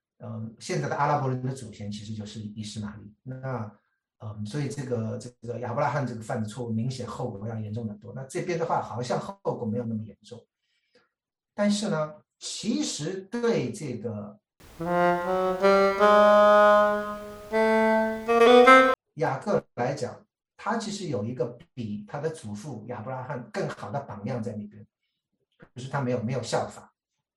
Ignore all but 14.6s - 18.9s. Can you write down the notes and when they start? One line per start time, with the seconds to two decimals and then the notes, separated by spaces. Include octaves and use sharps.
14.80 E3
14.86 F3
15.24 F#3
15.62 G3
16.01 G#3
17.53 A3
18.28 A#3
18.40 A#3
18.47 B3
18.66 C4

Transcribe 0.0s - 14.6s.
嗯，现在的阿拉伯人的祖先其实就是以实玛利。那，嗯，所以这个这个亚伯拉罕这个犯的错误，明显后果要严重的多。那这边的话，好像后果没有那么严重。但是呢，其实对这个